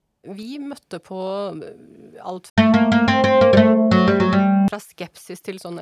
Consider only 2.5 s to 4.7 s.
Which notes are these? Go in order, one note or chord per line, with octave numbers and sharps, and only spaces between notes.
A3
A#3
A#3
C4
C4
A#3
G3
A3
F#3
G3
F#3
G3